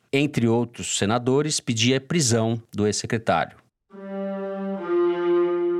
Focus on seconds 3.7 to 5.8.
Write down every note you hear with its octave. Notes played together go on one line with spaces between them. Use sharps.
G3
F3